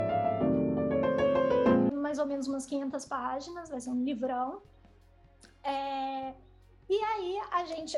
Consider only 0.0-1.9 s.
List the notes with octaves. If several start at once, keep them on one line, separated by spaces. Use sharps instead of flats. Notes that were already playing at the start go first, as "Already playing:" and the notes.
Already playing: A1 G#2 F3 D5 E5
F5
E5
F2 C3 D#3 F#3 A3 D5
D5
C#5
C5
C#5
C5
B4
A#2 F3 G#3 C4 C5